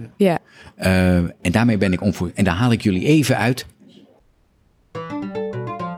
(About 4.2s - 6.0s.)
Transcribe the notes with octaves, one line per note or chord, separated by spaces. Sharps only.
E3
D4
G3
A4
B2
F4
F3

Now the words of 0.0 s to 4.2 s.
Ja, Eh, en daarmee ben ik onvoor. En dan haal ik jullie even uit